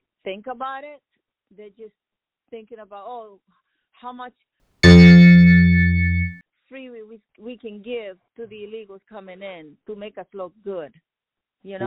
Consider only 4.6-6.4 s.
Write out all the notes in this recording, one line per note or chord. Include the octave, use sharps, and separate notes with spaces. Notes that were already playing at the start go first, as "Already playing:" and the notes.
F2 A6 C#7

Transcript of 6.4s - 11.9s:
freeway we we can give to the illegals coming in to make us look good. You know.